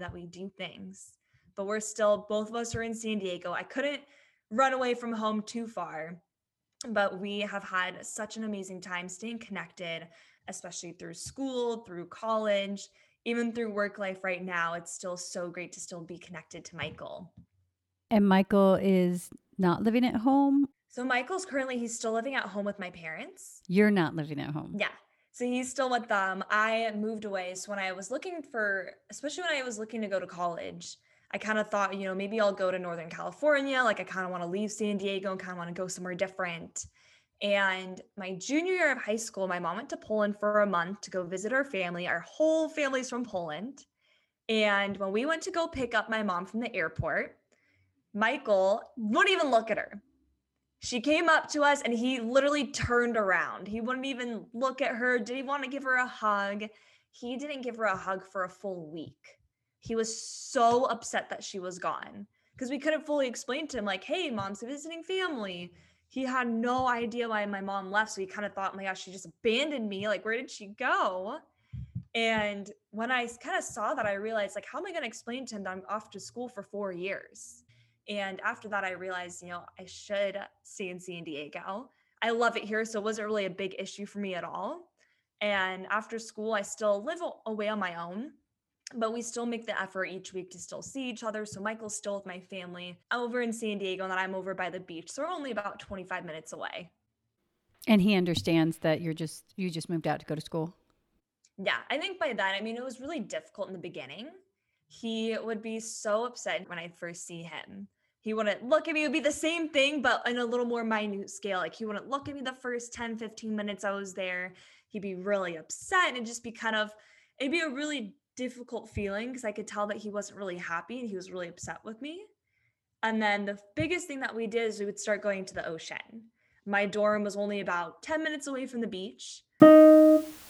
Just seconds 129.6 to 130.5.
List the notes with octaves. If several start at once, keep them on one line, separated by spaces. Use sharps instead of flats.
D#4 D#5